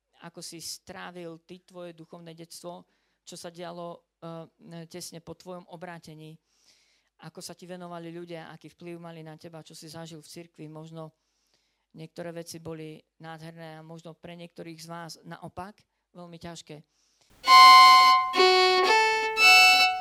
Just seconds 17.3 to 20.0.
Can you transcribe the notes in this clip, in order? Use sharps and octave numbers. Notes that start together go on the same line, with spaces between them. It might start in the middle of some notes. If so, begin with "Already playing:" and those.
F#5 C6
F#4
A4
F#5 E6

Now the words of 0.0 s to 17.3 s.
ako si strávil ty tvoje duchovné detstvo, čo sa dialo uh, tesne po tvojom obrátení ako sa ti venovali ľudia, aký vplyv mali na teba, čo si zažil v cirkvi. Možno niektoré veci boli nádherné a možno pre niektorých z vás naopak veľmi ťažké.